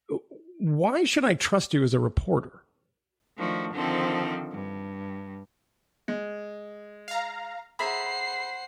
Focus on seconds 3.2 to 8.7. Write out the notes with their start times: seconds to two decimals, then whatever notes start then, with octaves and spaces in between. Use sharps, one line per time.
3.38 D#3 F3 A3 D4 F#4
3.73 D3 D#3 F3 C4 A4 C5
4.52 G2
6.08 G#3
7.08 F5 A#5
7.79 G#4 C5 E5 F#5 A#5 B5 C7